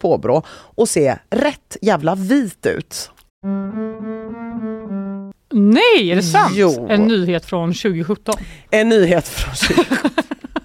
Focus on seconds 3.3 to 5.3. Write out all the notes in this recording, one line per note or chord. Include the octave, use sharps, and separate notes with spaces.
G3
A3
A3
A#3
A3
G3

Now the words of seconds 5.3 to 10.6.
Nej, är det sant? Jo. En nyhet från 2017. En nyhet från 20